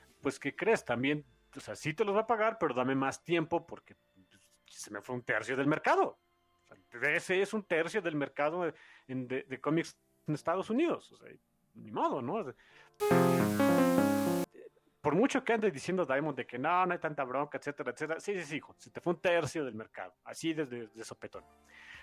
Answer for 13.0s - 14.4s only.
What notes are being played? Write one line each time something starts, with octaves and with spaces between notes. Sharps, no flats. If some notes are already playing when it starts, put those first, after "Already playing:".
Already playing: G#4
C3 F3
G#2
C#4
F3
C4
G#2 C#4
F3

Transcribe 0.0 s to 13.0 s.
pues que crees también, o sea, sí te los va a pagar, pero dame más tiempo porque pues, se me fue un tercio del mercado. DC es un tercio del mercado de, de cómics en Estados Unidos, o sea, ni modo, ¿no?